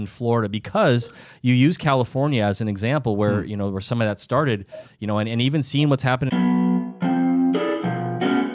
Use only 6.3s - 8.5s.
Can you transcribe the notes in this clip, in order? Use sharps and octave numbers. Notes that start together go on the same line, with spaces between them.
F#3 B3
F3 C4
D4 E4 G#4 A4
B2 F3
G#3 A3 B3 C#4 F#4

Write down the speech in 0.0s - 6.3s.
Florida? Because you use California as an example where, Hmm. you know, where some of that started, you know, and, and even seeing what's happened